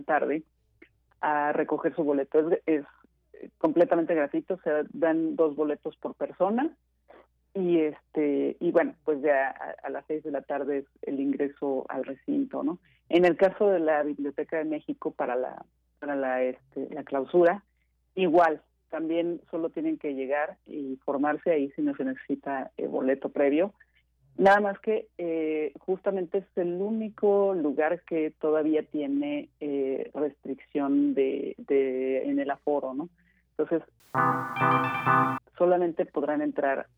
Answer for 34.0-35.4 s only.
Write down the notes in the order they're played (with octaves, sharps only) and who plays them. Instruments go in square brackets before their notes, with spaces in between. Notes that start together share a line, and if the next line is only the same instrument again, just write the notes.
[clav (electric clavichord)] C3 E3 B3
G5
C3 E3 B3 A5
G5
A5
G5
C3 E3 B3 A5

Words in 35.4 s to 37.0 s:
solamente podrán entrar,